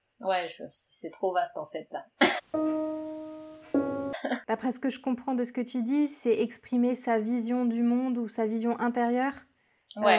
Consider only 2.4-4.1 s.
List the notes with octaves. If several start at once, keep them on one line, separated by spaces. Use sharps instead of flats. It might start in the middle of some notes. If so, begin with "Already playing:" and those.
D#4
C#4